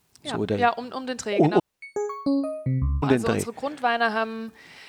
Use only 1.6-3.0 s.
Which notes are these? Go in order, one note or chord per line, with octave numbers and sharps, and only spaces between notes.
C#7
G#4
C#6
C#4
D#5
C3
C#2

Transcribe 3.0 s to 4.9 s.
Um den also Dreh. unsere Grundweine haben